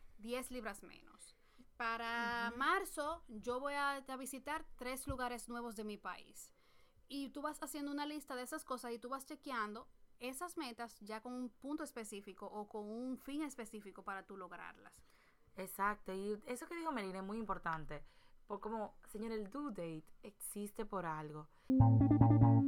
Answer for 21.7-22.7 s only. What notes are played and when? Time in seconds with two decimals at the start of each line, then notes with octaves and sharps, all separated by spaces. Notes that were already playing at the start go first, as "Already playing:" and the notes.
Already playing: C4
21.79 A2
22.00 A2 C#4
22.11 D4
22.20 A2 C#4
22.30 D4
22.41 A2 C#4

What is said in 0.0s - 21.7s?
10 libras menos. Para marzo, yo voy a, a visitar tres lugares nuevos de mi país. Y tú vas haciendo una lista de esas cosas y tú vas chequeando esas metas ya con un punto específico o con un fin específico para tú lograrlas. Exacto, y eso que dijo Melina es muy importante, por como, señor, el due date existe por algo.